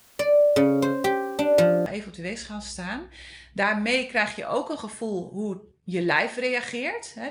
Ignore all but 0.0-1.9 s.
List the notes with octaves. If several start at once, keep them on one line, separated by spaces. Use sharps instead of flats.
D5
C#3
C5
G4
D4
F3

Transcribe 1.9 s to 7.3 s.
even op de weegschaal staan. Daarmee krijg je ook een gevoel hoe je lijf reageert. Hè?